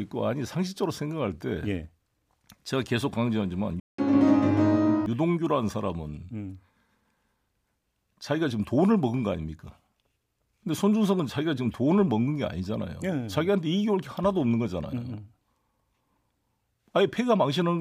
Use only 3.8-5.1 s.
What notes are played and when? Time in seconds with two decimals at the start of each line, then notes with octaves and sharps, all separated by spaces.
3.98 G#2 C#4
4.08 D4
4.13 G#2 C#4
4.21 D#4
4.27 G#2 D4
4.42 G#2 D4
4.57 A2 D#4
4.72 A2
4.86 A2